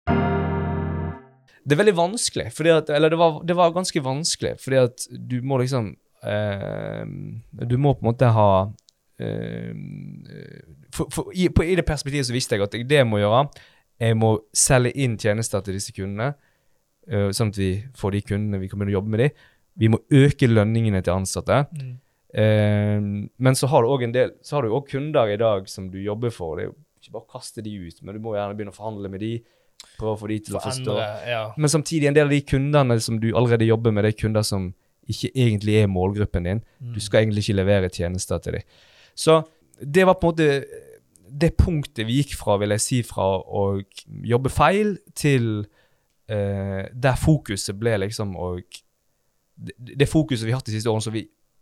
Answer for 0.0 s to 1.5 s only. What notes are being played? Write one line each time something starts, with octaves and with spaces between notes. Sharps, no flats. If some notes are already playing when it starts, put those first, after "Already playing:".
F2 C3 D#3 G3 A#3 F5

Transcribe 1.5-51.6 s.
det er veldig vanskelig, at, eller det var, det var ganske vanskelig, fordi at du må liksom eh, Du må på en måte ha for, for, i, på, I det perspektivet så visste jeg at det jeg må gjøre, jeg må selge inn tjenester til disse kundene, uh, sånn at vi får de kundene vi kan begynne å jobbe med de. Vi må øke lønningene til ansatte. Mm. Uh, men så har du òg en del Så har du òg kunder i dag som du jobber for. Det er jo ikke bare å kaste de ut, men du må gjerne begynne å forhandle med de. Prøve å få de til å forstå. andre, ja. Men samtidig, en del av de kundene som du allerede jobber med, det er kunder som ikke egentlig er målgruppen din. Mm. Du skal egentlig ikke levere tjenester til dem. Så det var på en måte det punktet vi gikk fra, vil jeg si, fra å jobbe feil til eh, der fokuset ble liksom å det, det fokuset vi har hatt de siste årene, som vi